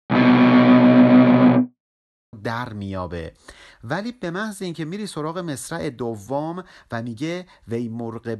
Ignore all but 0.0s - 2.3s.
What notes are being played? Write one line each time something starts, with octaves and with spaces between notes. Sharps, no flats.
C2 B2